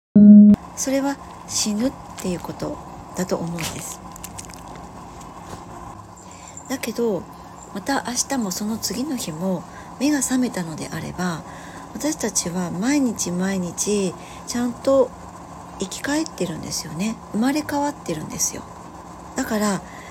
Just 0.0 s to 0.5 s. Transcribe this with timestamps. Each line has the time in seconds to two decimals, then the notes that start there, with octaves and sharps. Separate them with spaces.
0.16 G#3